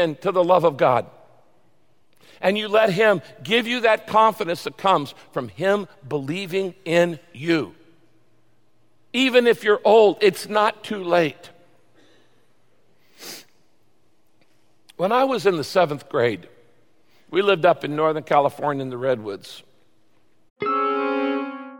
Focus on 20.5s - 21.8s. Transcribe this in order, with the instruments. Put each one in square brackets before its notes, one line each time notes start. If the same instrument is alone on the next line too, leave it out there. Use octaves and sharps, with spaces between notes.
[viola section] C4 C#4 [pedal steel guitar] G#4 E6